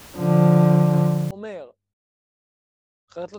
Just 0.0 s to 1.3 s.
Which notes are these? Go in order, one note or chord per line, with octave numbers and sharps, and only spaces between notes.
D3 F3